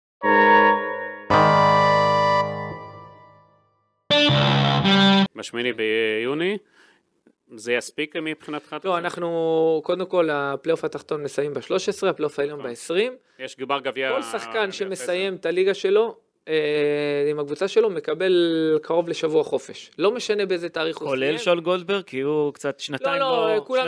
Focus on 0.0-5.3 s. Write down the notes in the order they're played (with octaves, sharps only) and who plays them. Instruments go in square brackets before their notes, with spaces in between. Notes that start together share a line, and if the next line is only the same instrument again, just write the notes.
[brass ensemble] G#2 A#4 B4 C#5 A#5
[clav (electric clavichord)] G#2 D#3 [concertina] D5 B5
[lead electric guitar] D4
C#2
G3